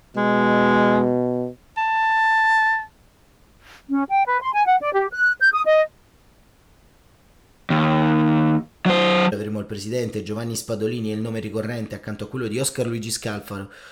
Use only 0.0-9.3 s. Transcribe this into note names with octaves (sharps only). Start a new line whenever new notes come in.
B2 G#3
A5
C#4
G5
B4
C6
G#5
F#5
D5
G4
F#6
G6
D#6
D#5
D#2
F#3 C5